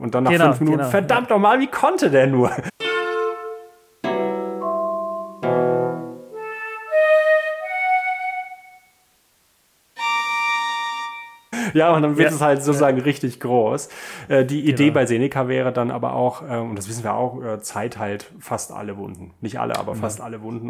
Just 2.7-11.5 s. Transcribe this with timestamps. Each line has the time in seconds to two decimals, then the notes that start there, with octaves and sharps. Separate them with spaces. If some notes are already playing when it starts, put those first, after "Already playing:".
2.80 F4 A4
4.04 F#3 G3 E4 B4 F#5
4.61 E5 C6 C#6
5.43 B2 E3 C5 F#5 F6
6.32 A4
6.89 D#5
7.62 F#5
9.98 A#5 D6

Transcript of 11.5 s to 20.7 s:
ja, und dann wird ja. es halt sozusagen ja. richtig groß. Äh, die Idee genau. bei Seneca wäre dann aber auch, äh, und das wissen wir auch, äh, Zeit halt fast alle Wunden. Nicht alle, aber fast alle Wunden.